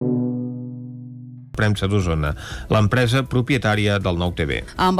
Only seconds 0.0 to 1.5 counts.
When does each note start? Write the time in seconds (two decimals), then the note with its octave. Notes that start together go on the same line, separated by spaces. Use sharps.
0.01 B2 D3